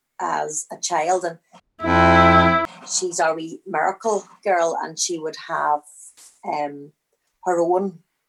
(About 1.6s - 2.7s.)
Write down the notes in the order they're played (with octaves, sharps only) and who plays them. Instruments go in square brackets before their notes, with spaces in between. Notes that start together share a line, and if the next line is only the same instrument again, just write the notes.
[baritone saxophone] F2 [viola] E4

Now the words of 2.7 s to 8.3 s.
she's our wee miracle girl, and she would have um, her own